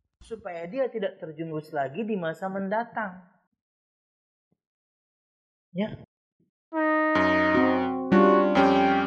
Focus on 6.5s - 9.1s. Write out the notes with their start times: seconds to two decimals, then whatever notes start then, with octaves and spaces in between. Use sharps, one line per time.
6.75 D#4
7.15 F#2
7.55 C4 F#4
8.12 G3 C#4 D4 F4 F#4
8.55 F2 C#4 G4 G5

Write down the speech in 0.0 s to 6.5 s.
supaya dia tidak terjerumus lagi di masa mendatang. Ya.